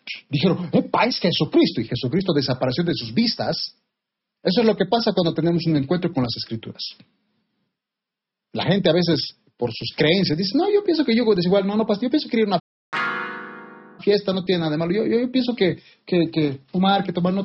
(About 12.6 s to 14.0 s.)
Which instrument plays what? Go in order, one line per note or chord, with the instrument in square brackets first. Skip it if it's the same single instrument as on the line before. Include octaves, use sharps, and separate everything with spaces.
[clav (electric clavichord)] D#3 F#3 G#3 A#3 B3 F4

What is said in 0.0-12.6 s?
dijeron, ¡epa, es Jesucristo! Y Jesucristo desapareció de sus vistas. Eso es lo que pasa cuando tenemos un encuentro con las escrituras. La gente a veces por sus creencias. Dice, no, yo pienso que yo desigual, no, no, yo pienso que ir a una